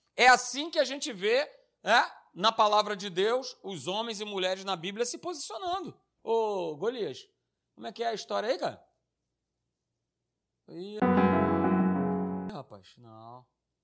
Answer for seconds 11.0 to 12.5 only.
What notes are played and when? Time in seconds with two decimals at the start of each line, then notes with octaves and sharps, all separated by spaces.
11.02 F#2 B3
11.17 F#2
11.33 C#3 E4
11.48 E3
11.64 F#2 F#4
11.80 F#2
11.95 C#3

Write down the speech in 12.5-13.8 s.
rapaz, não.